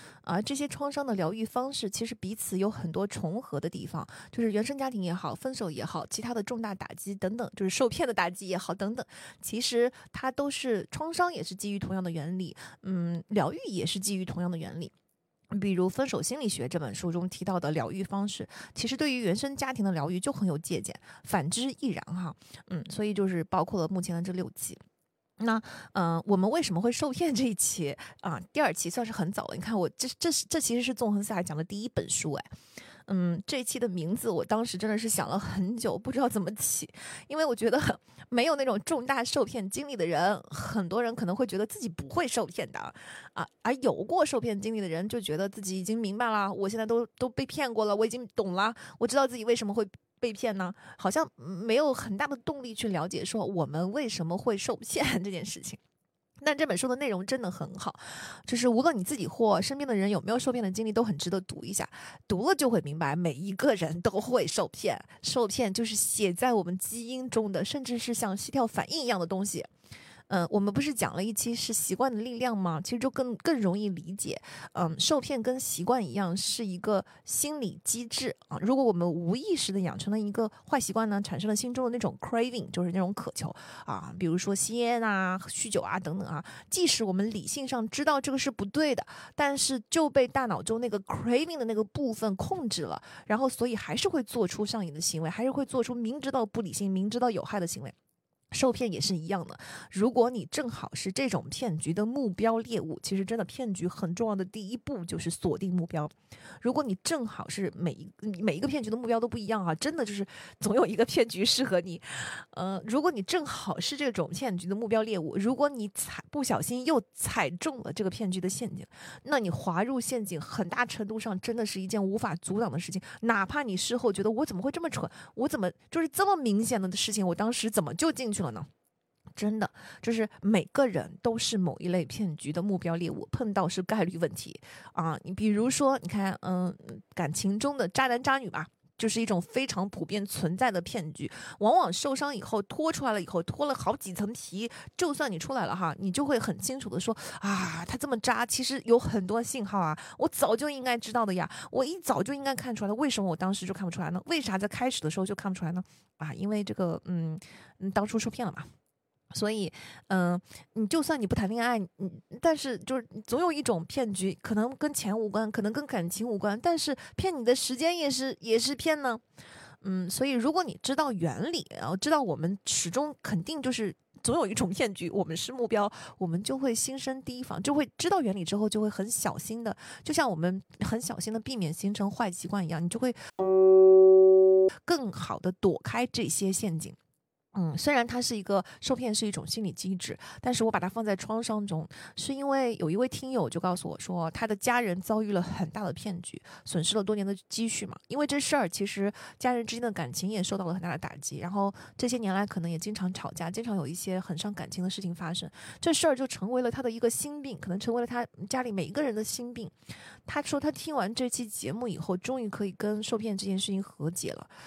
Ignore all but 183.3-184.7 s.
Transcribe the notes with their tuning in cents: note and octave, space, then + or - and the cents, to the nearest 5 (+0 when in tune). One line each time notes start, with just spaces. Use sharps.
F#3 +40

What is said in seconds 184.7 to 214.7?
更好的躲开这些陷阱。嗯，虽然它是一个受骗是一种心理机制，但是我把它放在创伤中，是因为有一位听友就告诉我说，他的家人遭遇了很大的骗局，损失了多年的积蓄嘛。因为这事儿，其实家人之间的感情也受到了很大的打击，然后这些年来可能也经常吵架，经常有一些很伤感情的事情发生，这事儿就成为了他的一个心病，可能成为了他家里每一个人的心病。他说他听完这期节目以后，终于可以跟受骗这件事情和解了，